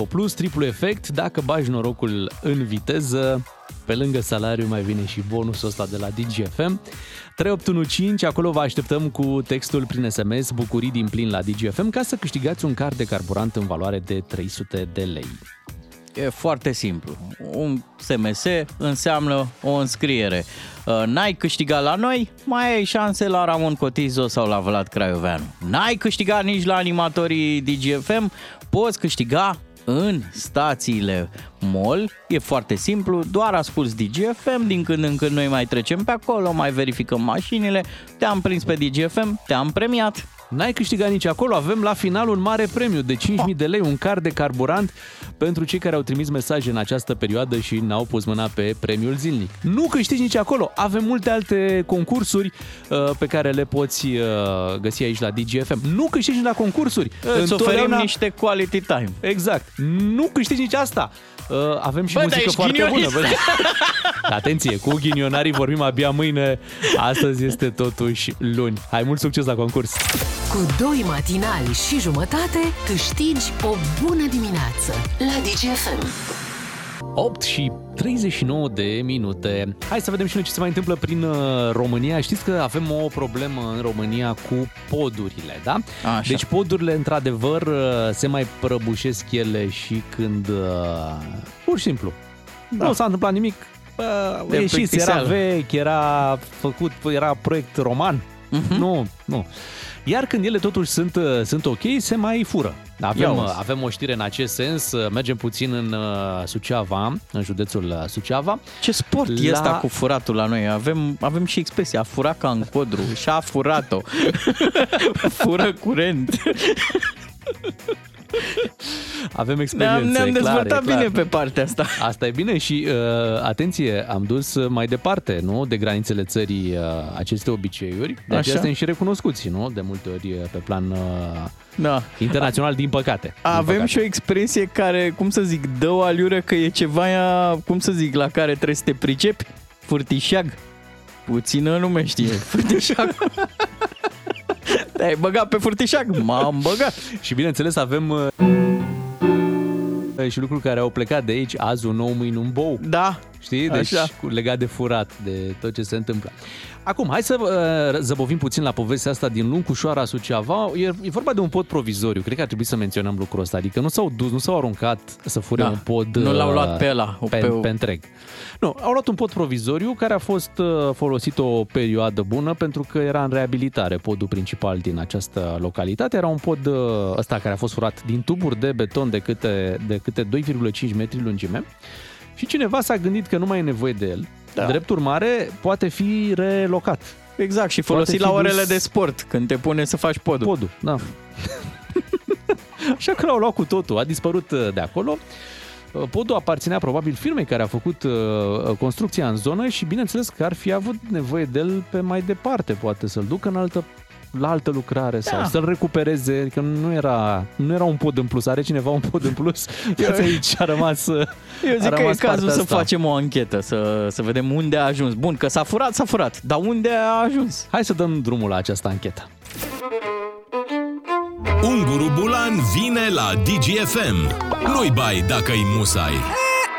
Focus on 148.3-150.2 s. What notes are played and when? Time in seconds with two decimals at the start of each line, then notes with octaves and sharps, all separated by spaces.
148.39 C3 F3 F#3 B3 A5
148.80 C3
149.21 B2 F3 D4 F4 F#4